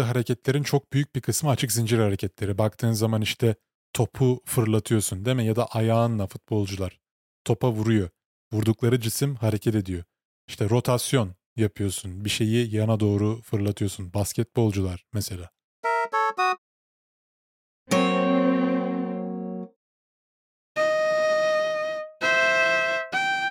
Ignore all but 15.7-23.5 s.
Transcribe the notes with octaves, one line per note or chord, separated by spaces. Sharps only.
A#4 E5
A4 C#5
F#4 D#6
F#3 A#3 C4 C#5
D#5
C5 E5
G5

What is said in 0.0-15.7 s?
hareketlerin çok büyük bir kısmı açık zincir hareketleri. Baktığın zaman işte topu fırlatıyorsun değil mi? Ya da ayağınla futbolcular topa vuruyor. Vurdukları cisim hareket ediyor. İşte rotasyon yapıyorsun. Bir şeyi yana doğru fırlatıyorsun. Basketbolcular mesela.